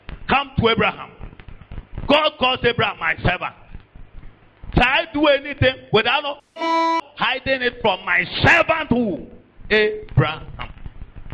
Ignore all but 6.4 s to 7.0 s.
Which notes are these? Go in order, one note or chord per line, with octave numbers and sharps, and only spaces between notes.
E4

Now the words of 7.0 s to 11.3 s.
hiding it from my servant who? Abraham.